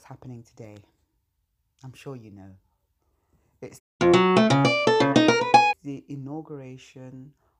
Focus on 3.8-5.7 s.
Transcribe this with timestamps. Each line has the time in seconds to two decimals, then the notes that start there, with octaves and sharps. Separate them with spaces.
4.01 F2
4.14 F#3
4.37 A3
4.50 C#3
4.65 D5
4.87 A4
5.00 C#3
5.16 D#4
5.28 A#4
5.41 B4
5.54 G#5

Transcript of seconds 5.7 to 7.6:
the inauguration